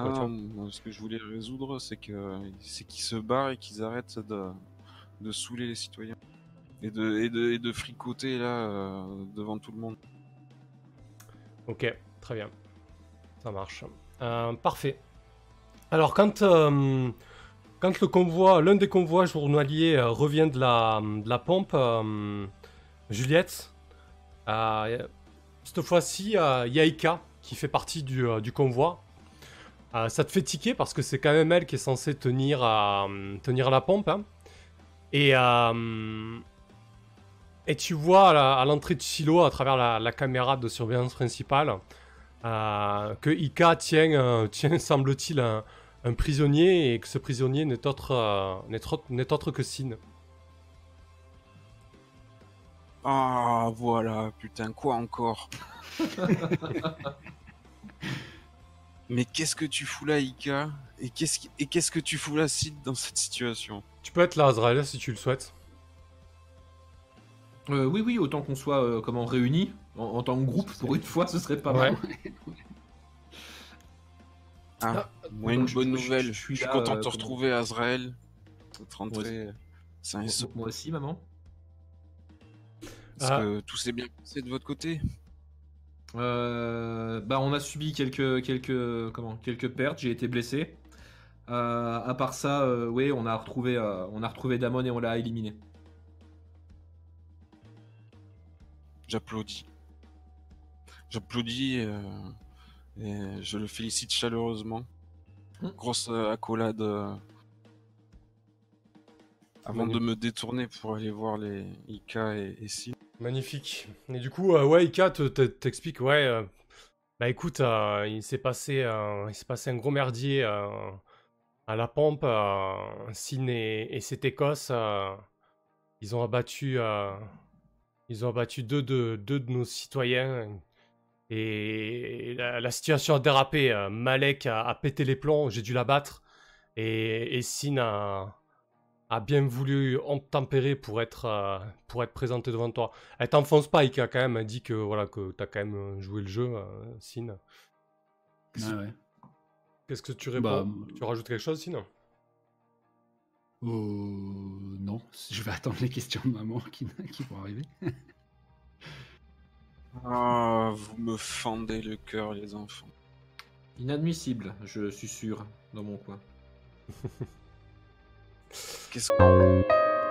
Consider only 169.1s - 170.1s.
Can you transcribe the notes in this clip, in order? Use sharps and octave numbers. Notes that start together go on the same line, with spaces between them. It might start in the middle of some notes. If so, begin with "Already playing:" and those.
Already playing: C#5
F#2 C5
C#5
D#5